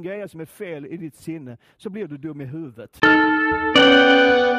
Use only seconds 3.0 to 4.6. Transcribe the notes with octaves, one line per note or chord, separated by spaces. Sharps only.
D#4 A4 F6
B3 C#4 D5 F#5 G5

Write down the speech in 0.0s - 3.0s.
grejer som är fel i ditt sinne så blir du dum i huvudet.